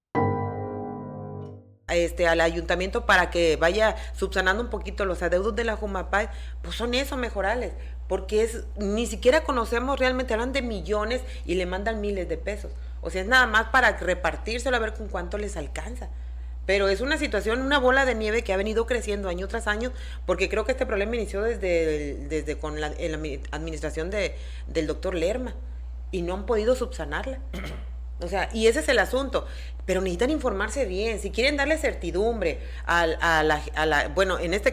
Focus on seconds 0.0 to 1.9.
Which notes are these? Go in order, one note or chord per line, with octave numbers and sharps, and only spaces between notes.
G1 G#2 A#4 G5 B5 B6